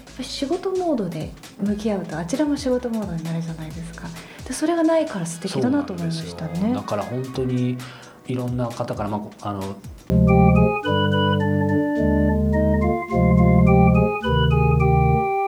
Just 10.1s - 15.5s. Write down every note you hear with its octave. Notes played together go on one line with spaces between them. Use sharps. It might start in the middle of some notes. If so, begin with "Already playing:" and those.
Already playing: D2 C3 F3 G#3
G4 G5
G#4 G#5
G2 D3 G3 B4 B5
B4 B5
D4 D5
D4 D5
D#2 D3 G#3
D#4 D#5
F4 F5
D2 C3 F3 G#3 F4 F5
F4 F5
G4 G5
G#4 G#5
D2 C3 D#3 B4 B5
G#4 G#5
G4 G5